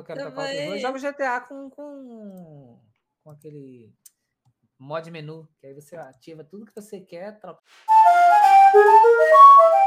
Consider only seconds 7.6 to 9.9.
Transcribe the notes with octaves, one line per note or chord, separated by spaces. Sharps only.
A5
F5
G#5
G5
G#4
A5
A#4
D#5
C#6
E5
G5